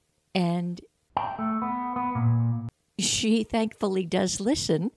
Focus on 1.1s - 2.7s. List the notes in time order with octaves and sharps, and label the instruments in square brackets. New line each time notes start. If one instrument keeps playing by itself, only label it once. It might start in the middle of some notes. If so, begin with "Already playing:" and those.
[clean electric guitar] G5
A3
B3
B3
A#2